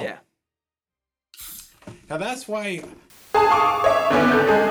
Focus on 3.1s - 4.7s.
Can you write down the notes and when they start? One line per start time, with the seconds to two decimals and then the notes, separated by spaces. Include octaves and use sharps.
3.34 G#4 A5 D#6
3.51 F5 C#6 D6
3.84 C#5 E5
4.11 G#1 D3 B3 C#4
4.31 A4 G6
4.47 G#3 G#4 A4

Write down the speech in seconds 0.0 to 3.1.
yeah Now that's why